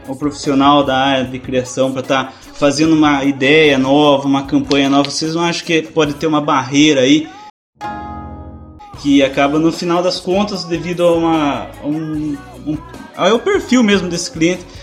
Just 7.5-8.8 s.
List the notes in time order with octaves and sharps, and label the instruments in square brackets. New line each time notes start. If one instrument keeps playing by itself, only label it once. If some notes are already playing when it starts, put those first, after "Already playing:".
[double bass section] F1 D2 [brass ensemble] D#4 [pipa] F4 G#4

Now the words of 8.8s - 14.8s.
que acaba no final das contas, devido a uma a um, um ao perfil mesmo desse cliente,